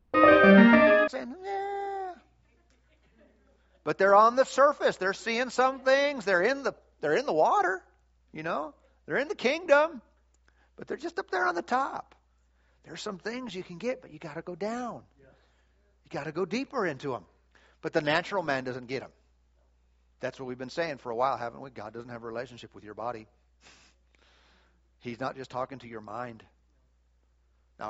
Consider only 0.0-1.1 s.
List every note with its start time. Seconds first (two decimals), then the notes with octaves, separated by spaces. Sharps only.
0.14 D#4 C5
0.23 D5
0.28 G4 C5
0.43 G3 D5
0.58 A#3
0.73 D4 D#5
0.87 G#4